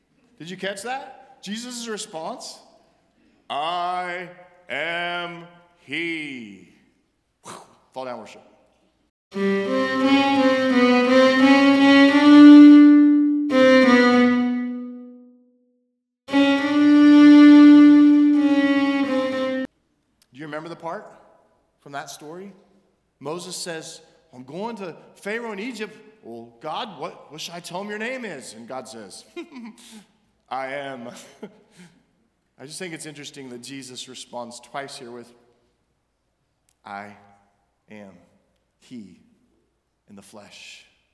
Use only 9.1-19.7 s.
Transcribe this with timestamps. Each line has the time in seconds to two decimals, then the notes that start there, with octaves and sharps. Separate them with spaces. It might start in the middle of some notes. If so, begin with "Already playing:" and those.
9.35 G3
9.69 C4
10.04 C#4
10.39 C4
10.74 B3
11.08 C4
11.43 C#4
11.79 C#4
12.12 D4
13.51 C4
13.87 B3
16.30 C#4
16.64 D4
18.37 C#4
19.07 C4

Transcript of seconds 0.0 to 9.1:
Did you catch that? Jesus' response? I am he. Whew, fall down worship.